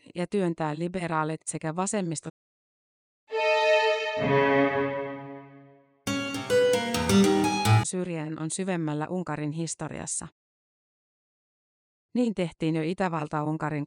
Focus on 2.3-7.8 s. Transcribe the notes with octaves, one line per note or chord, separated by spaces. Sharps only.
A4 D#5
C#3
C#4
C3
B4
A#3
E2
G3
D#3
G#5
A2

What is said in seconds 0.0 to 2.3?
ja työntää liberaalit sekä vasemmisto